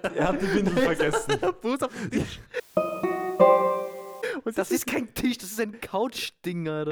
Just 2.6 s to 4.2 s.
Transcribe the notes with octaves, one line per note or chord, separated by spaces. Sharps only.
D#5
F#4
G4 C5 D5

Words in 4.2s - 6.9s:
Und Das ist kein Tisch, das ist ein Couch-Ding, Alter.